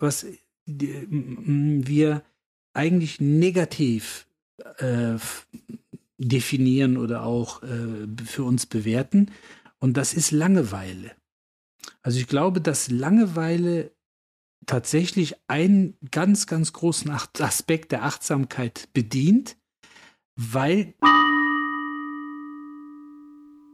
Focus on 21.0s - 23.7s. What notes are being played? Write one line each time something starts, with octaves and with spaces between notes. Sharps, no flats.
D4 B5 D6 D#6 A#6 F#7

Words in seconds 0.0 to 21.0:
was wir eigentlich negativ äh, definieren oder auch äh, für uns bewerten. Und das ist Langeweile. Also ich glaube, dass Langeweile tatsächlich einen ganz, ganz großen Aspekt der Achtsamkeit bedient, weil